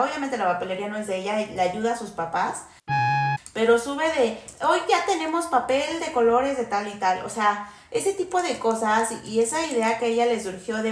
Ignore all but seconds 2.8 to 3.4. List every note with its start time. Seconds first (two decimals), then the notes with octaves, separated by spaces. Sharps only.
2.89 C#3 G#5
2.98 B2
3.09 C#3